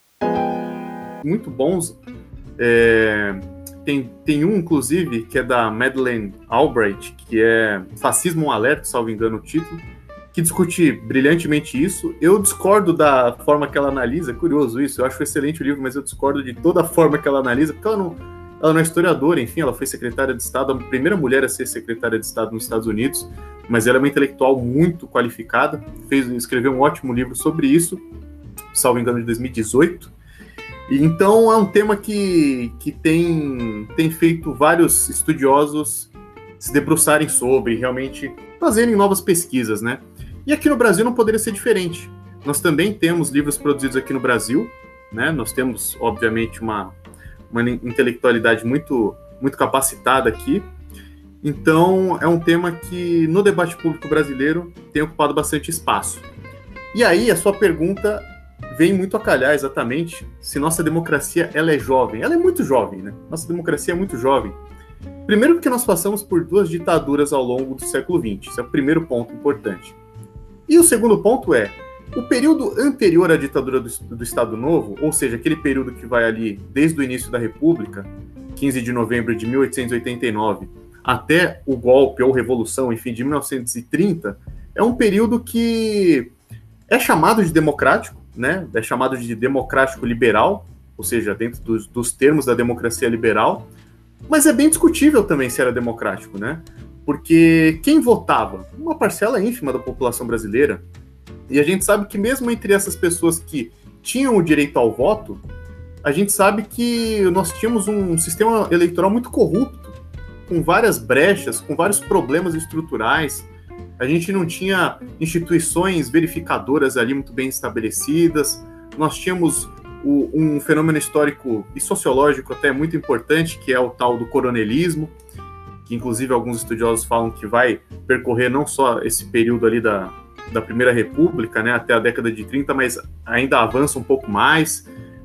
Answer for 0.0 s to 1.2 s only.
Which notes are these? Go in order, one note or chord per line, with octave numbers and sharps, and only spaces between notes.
F3 G#3 B3 G#5
G5